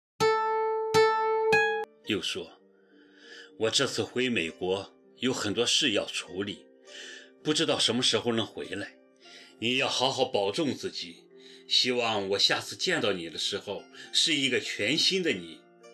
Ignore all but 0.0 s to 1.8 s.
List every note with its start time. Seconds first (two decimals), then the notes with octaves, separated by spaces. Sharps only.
0.20 A4
0.94 A4
1.52 G#5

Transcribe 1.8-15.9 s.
又说：“我这次回美国有很多事要处理，不知道什么时候能回来。你要好好保重自己。希望我下次见到你的时候是一个全新的你，